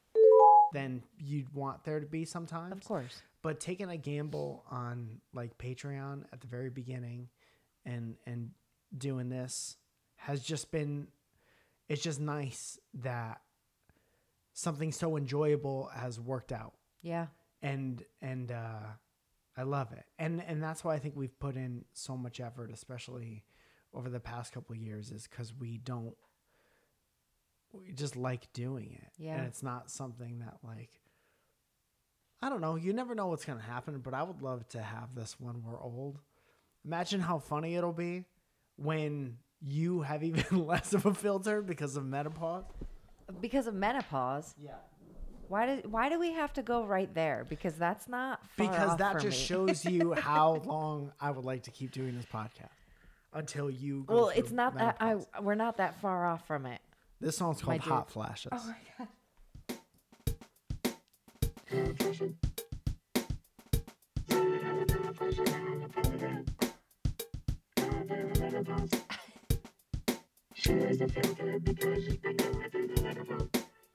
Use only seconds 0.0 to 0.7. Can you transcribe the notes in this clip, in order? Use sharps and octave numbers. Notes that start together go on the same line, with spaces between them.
A4
C5
B5
G#5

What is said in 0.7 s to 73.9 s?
than you'd want there to be sometimes. Of course. But taking a gamble on like Patreon at the very beginning and and doing this has just been it's just nice that something so enjoyable has worked out yeah and and uh I love it. And and that's why I think we've put in so much effort especially over the past couple of years is cuz we don't we just like doing it. Yeah. And it's not something that like I don't know, you never know what's going to happen, but I would love to have this when we're old. Imagine how funny it'll be when you have even less of a filter because of menopause. because of menopause yeah why do why do we have to go right there because that's not far Because that just shows you how long I would like to keep doing this podcast. until you. Go Well, it's not that. I. We're not that far off from it. This song's called Hot. Flashes. Oh my god. She is a filter because she's been going through the menopause.